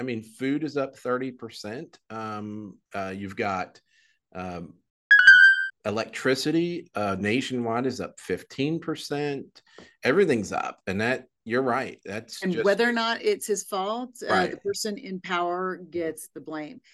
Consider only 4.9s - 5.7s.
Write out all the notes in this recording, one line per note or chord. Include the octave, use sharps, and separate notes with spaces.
G#6
F#6
G6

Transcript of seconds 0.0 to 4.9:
I mean, food is up 30%. Um, uh, you've got um,